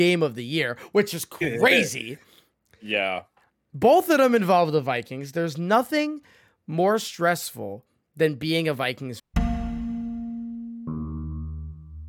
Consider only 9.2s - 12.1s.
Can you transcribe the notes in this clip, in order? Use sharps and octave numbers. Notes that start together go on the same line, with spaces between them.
A#3
D#2